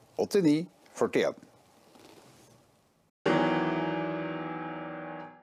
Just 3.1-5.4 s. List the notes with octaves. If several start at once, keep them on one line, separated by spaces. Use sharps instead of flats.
E2 D#3 E3 F#3